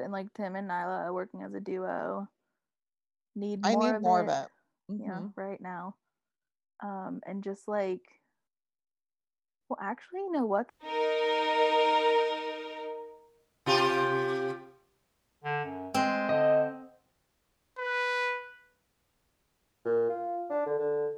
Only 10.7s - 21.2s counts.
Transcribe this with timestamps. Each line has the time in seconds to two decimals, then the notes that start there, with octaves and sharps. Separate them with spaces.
10.82 D#4 A#4
13.66 C3 F4 G4
15.44 D3
15.65 F#2
15.94 G#3 C4
16.29 D3 D#5
17.78 B4
19.85 A#2
20.10 F4
20.50 D4
20.66 D3
20.79 D3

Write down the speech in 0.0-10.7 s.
And like Tim and Nyla working as a duo. Need more I need of more it. of it. Mm-hmm. Yeah, right now. Um, and just like well, actually, you know what?